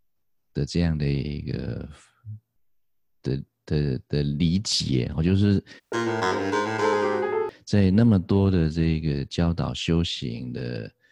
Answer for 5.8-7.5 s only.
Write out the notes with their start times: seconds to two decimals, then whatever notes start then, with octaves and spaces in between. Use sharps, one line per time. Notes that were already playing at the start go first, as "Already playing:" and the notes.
5.92 A#2 A#4
6.07 A2
6.22 F#2
6.32 G#2
6.38 G2
6.52 G#2
6.66 A2
6.78 G#2 A4
6.92 G#4
7.02 G4
7.12 F#4
7.22 G#4
7.32 A4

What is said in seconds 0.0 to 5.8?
的这样的一个的的的理解，我就是